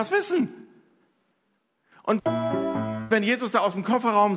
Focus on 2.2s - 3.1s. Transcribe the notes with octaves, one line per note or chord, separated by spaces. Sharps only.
A#2 E4
G3 C#4
A2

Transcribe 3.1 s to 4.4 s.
wenn Jesus da aus dem Kofferraum